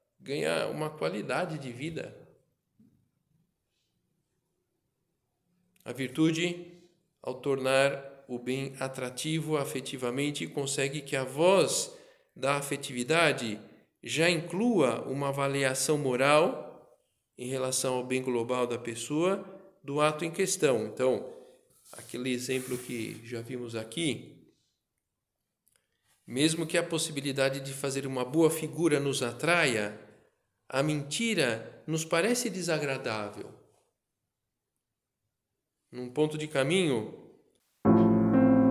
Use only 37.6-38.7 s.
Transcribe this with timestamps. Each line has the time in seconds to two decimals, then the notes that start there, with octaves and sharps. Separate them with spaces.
37.85 A1 A2 F3
38.33 C4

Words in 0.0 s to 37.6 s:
ganha uma qualidade de vida. A virtude, ao tornar o bem atrativo afetivamente, consegue que a voz da afetividade já inclua uma avaliação moral em relação ao bem global da pessoa, do ato em questão. Então, aquele exemplo que já vimos aqui, mesmo que a possibilidade de fazer uma boa figura nos atraia, a mentira nos parece desagradável. Num ponto de caminho,